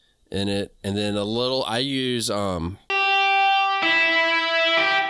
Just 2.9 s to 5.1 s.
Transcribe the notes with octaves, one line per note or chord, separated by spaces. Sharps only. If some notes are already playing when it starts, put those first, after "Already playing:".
Already playing: G4
E4
G4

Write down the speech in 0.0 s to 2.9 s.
in it, and then a little. I use um.